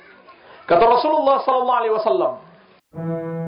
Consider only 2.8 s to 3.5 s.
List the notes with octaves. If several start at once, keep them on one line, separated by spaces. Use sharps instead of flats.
E3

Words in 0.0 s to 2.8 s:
Kata Rasulullah sallallahu alaihi wasallam,